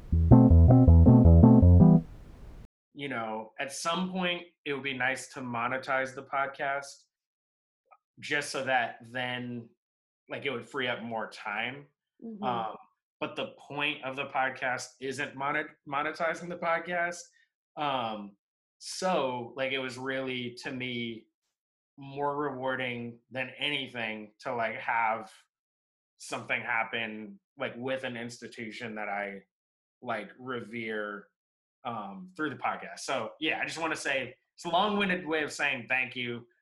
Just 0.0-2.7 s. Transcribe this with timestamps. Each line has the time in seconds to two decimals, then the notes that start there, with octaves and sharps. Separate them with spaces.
0.12 E2
0.30 B2 A3 C4
0.50 E2
0.68 B2 A3 C4
0.87 E2
1.06 B2 A3 C4
1.24 E2
1.42 B2 A3 C4
1.62 F2
1.80 E3 G3 B3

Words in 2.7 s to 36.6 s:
you know at some point it would be nice to monetize the podcast just so that then like it would free up more time Mhm. um, but the point of the podcast isn't monet- monetizing the podcast. Um, so, like, it was really to me more rewarding than anything to like have something happen like with an institution that I like revere um, through the podcast. So, yeah, I just want to say it's a long-winded way of saying thank you.